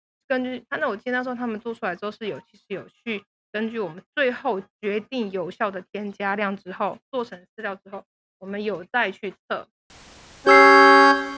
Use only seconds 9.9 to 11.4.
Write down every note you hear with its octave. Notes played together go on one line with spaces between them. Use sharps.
C#4 G4 C#5 E6 G6 C7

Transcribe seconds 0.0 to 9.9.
根据他，那我记得那时候他们做出来之后是有其实有去。根据我们最后决定有效的添加量之后，做成饲料之后，我们有再去测，